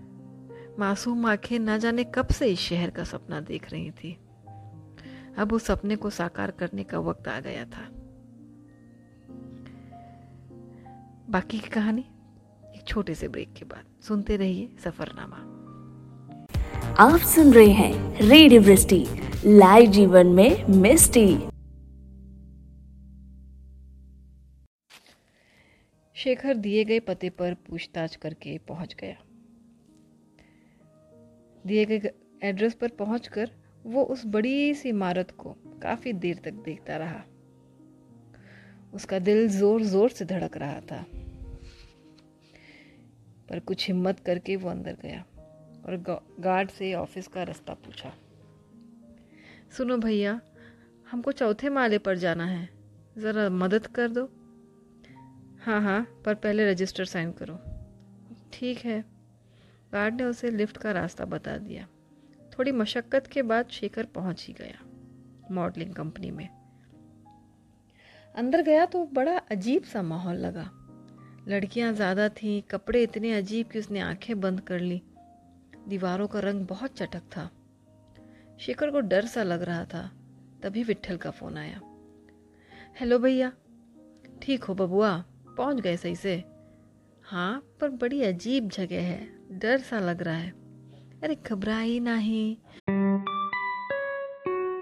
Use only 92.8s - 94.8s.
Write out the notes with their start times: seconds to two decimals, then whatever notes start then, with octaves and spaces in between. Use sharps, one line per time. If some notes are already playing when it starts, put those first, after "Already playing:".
92.88 G3
93.27 D6
93.53 B5
93.90 C#5
94.46 F#4